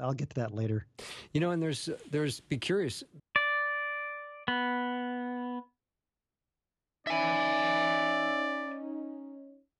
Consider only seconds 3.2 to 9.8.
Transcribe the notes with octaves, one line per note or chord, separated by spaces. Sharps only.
D5
B3
C#4 D#4 D5 E5 G#5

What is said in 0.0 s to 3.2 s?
I'll get to that later. You know, and there's there's be curious